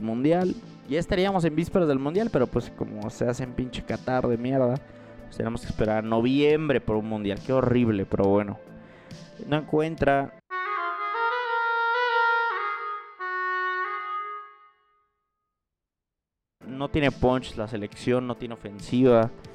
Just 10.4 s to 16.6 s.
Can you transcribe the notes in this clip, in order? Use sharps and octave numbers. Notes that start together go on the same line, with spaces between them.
F#4
G#4
F4
G#4
A#4
B4
A#4
B4
A#4
F#4
G#4
F#4
G#4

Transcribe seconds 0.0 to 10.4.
Mundial. Ya estaríamos en vísperas del Mundial, pero pues como se hace en pinche Qatar de mierda, pues tenemos que esperar noviembre por un Mundial. Qué horrible, pero bueno. No encuentra,